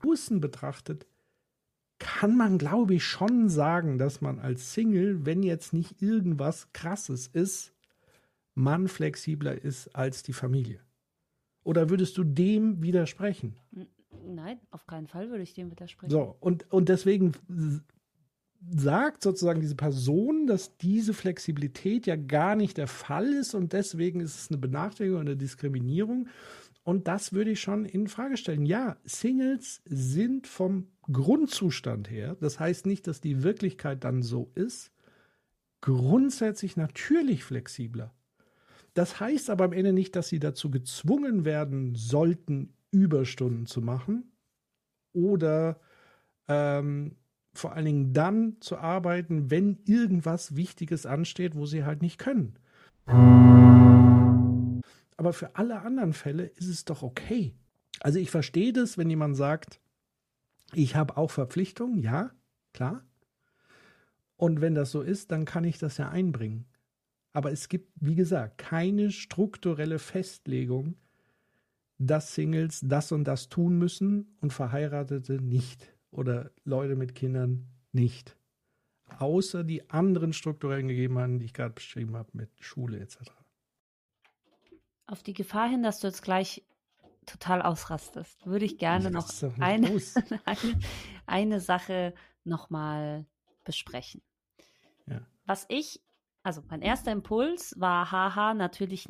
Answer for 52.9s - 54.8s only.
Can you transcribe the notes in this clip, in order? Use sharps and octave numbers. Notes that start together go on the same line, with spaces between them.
G2 B2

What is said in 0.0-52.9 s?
außen betrachtet kann man, glaube ich, schon sagen, dass man als Single, wenn jetzt nicht irgendwas Krasses ist, man flexibler ist als die Familie. Oder würdest du dem widersprechen? Nein, auf keinen Fall würde ich dem widersprechen. So, und, und deswegen sagt sozusagen diese Person, dass diese Flexibilität ja gar nicht der Fall ist und deswegen ist es eine Benachteiligung, eine Diskriminierung. Und das würde ich schon in Frage stellen. Ja, Singles sind vom Grundzustand her, das heißt nicht, dass die Wirklichkeit dann so ist, grundsätzlich natürlich flexibler. Das heißt aber am Ende nicht, dass sie dazu gezwungen werden sollten, Überstunden zu machen oder ähm, vor allen Dingen dann zu arbeiten, wenn irgendwas Wichtiges ansteht, wo sie halt nicht können.